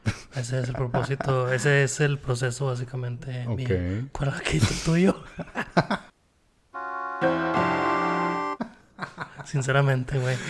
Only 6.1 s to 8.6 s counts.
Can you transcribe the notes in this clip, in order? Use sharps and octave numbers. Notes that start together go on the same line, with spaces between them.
C#4 F4 F#4
E2 C4 E4 G6
C2 F2 D4 G4 C6